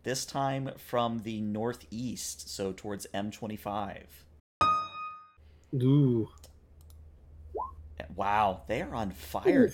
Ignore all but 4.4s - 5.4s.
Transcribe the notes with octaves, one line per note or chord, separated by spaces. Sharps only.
D#6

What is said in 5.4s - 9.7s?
Ooh. Wow, they are on fire Oof.